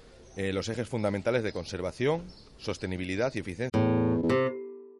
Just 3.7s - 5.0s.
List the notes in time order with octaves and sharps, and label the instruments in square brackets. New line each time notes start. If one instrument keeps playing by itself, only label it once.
[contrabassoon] E2 [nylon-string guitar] A2
[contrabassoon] E2
[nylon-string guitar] C3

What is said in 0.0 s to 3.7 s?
eh, los ejes fundamentales de conservación, sostenibilidad y